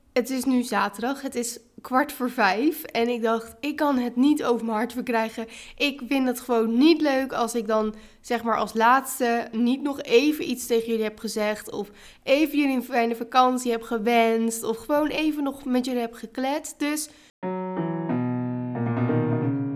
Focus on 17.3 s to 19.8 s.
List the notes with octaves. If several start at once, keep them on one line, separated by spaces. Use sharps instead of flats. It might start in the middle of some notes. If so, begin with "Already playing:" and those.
F#3
E3
B2
A#2
A#2
B2
D#3
B2
C#3